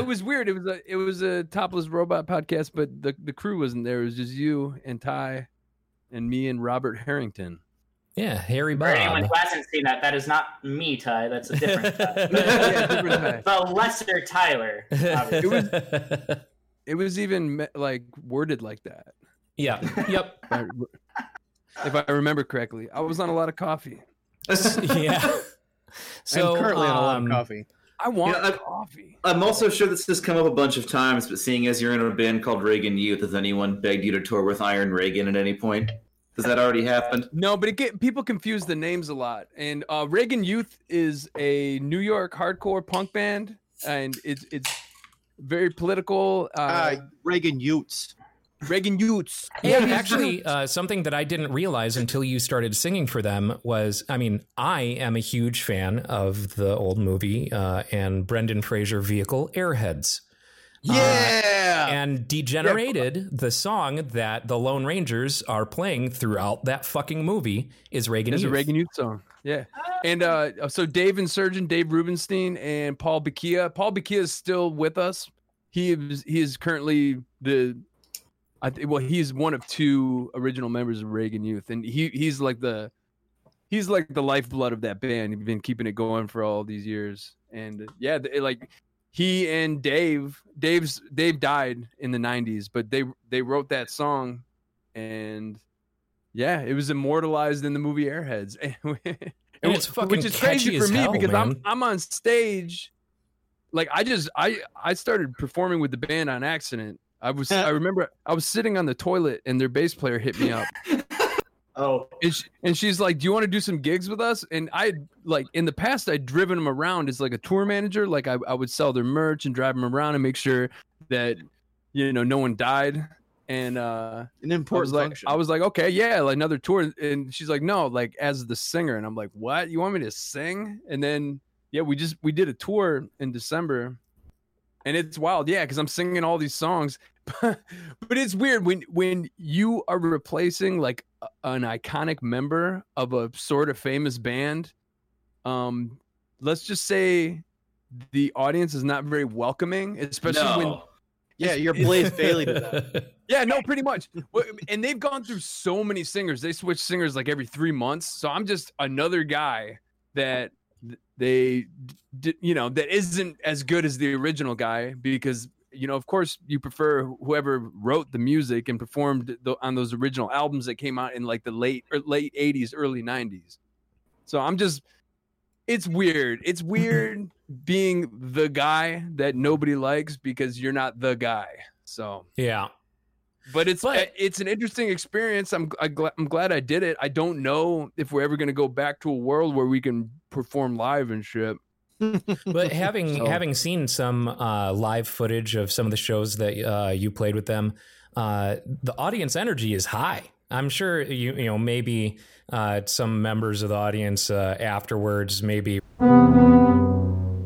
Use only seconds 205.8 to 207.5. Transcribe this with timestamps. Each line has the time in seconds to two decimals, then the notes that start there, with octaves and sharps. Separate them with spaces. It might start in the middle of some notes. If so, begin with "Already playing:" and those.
206.03 E2 C3 B3
206.34 B3
206.64 F#2